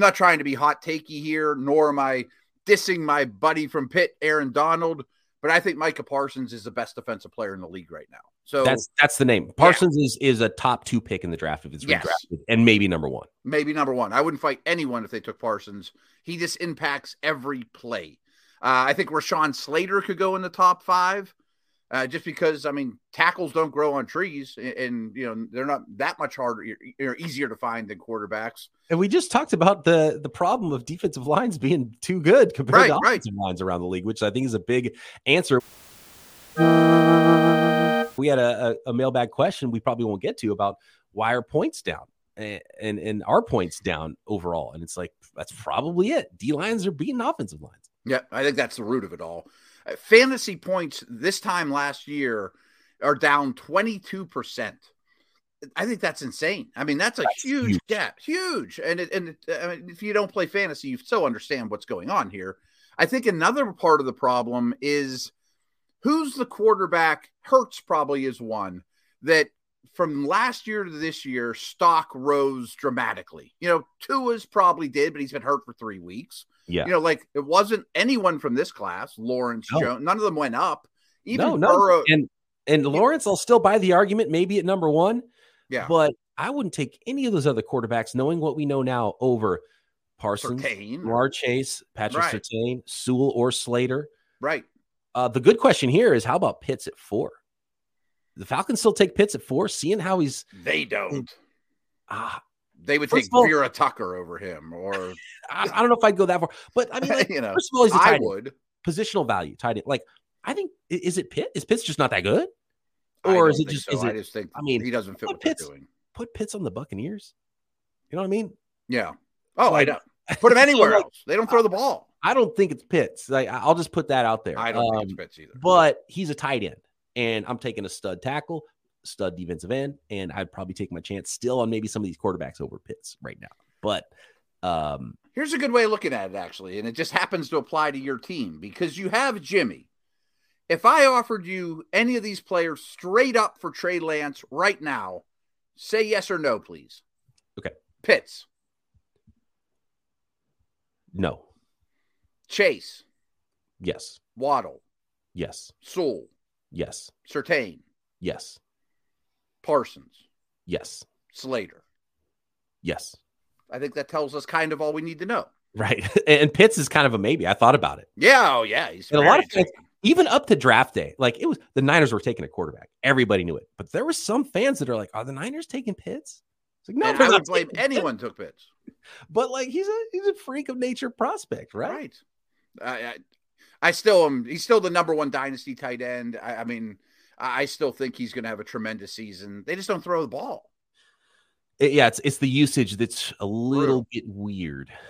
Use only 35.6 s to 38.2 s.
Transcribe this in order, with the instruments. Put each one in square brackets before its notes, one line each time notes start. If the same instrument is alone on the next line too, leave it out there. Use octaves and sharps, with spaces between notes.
[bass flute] E3 [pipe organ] A#3 D#5 G5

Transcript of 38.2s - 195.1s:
We had a, a, a mailbag question we probably won't get to about why are points down and, and and our points down overall, and it's like that's probably it. D lines are beating offensive lines. Yeah, I think that's the root of it all. Uh, fantasy points this time last year are down 22%. I think that's insane. I mean, that's a that's huge, huge, gap, huge. And it, and it, uh, I mean, if you don't play fantasy, you still understand what's going on here. I think another part of the problem is who's the quarterback. Hurts probably is one that from last year to this year, stock rose dramatically. You know, Tua's probably did, but he's been hurt for three weeks. Yeah. You know, like it wasn't anyone from this class, Lawrence no. Jones, none of them went up. Even no, no. Burrow, and and Lawrence, I'll still buy the argument, maybe at number one. Yeah. But I wouldn't take any of those other quarterbacks, knowing what we know now, over Parsons, Ja'Marr Chase, Patrick right. Surtain, Sewell, or Slater. Right. Uh, the good question here is how about Pitts at four? The Falcons still take Pitts at four, seeing how he's. They don't. Ah, they would take all, Vera Tucker over him, or I, I, don't know if I'd go that far, but I mean, like, you know, first of all, he's a tight I would. Positional value, tight end. Like I think is it Pitt? Is Pitts just not that good, or is it just? So. Is it, I just think. I mean, he doesn't fit what Pitts, doing. Put Pitts on the Buccaneers. You know what I mean? Yeah. Oh, like, I know. Put him anywhere like, else. They don't throw the ball. I don't think it's Pitts. Like I'll just put that out there. I don't um, think it's um, Pitts either. But he's a tight end, and I'm taking a stud tackle, stud defensive end, and I'd probably take my chance still on maybe some of these quarterbacks over Pitts right now. But um, here's a good way of looking at it, actually, and it just happens to apply to your team because you have Jimmy, if I offered you any of these players straight up for Trey Lance right now, say yes or no, please. Okay. Pitts. No. Chase. Yes. Waddle. Yes. Sewell. Yes. Surtain. Yes. Parsons. Yes. Slater. Yes. I think that tells us kind of all we need to know. Right. And Pitts is kind of a maybe. I thought about it. Yeah, oh yeah. He's And a lot of fans, even up to draft day, like it was the Niners were taking a quarterback. Everybody knew it. But there were some fans that are like, are the Niners taking Pitts? It's like, no, and I would blame Pitts. anyone took Pitts. But like he's a he's a freak of nature prospect, right? Right. I, I, I still am. He's still the number one dynasty tight end. I, I mean, I, still think he's going to have a tremendous season. They just don't throw the ball. It- yeah, it's it's the usage that's a little bit weird.